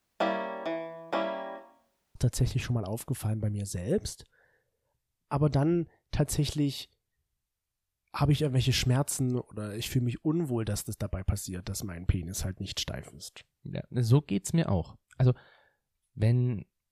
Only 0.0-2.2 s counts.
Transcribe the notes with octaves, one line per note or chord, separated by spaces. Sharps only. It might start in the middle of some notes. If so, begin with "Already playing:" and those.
G3 A#3 C#4 E4
E3
G3 A#3 C#4 E4